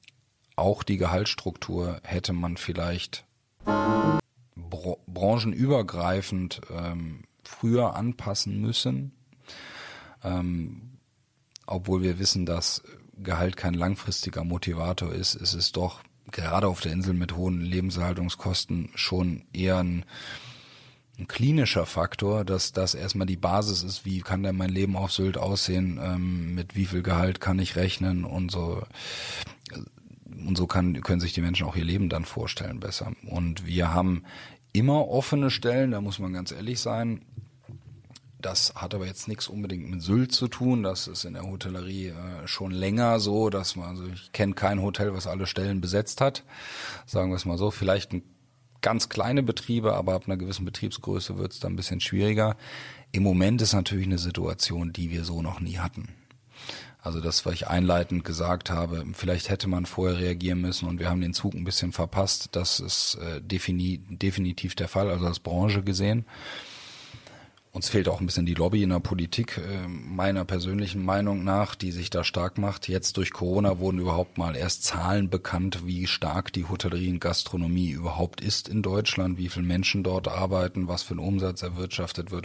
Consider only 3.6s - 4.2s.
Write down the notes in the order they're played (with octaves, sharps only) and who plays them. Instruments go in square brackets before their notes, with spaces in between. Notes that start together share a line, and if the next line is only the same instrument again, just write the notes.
[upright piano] G#2 [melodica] G#3 C#4 F4 A4
[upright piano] A2
D#3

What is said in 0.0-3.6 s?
auch die Gehaltsstruktur hätte man vielleicht